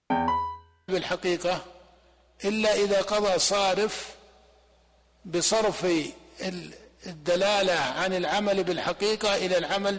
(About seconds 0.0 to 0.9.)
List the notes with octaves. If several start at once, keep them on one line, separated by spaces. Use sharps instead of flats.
E2 G5
B5